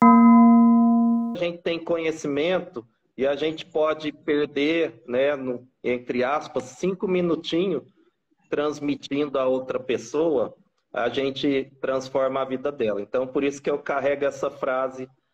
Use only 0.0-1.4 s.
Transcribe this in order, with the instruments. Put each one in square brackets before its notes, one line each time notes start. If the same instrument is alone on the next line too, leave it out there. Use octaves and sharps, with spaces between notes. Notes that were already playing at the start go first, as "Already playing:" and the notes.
[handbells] A#3